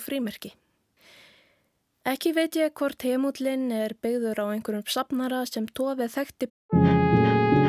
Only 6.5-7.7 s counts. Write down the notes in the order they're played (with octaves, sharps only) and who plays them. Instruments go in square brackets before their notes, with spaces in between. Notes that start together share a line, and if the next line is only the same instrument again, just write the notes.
[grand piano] F2 C#3 E3 G#3 C#4 [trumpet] G#4
[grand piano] A#2 F#3 A3 C#4
C#3 F#3 A3 D4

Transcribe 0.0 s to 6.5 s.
og frímerki. Ekki veit ég hvort heimúllin er byggður á einhverjum sapnara sem tófið þekkti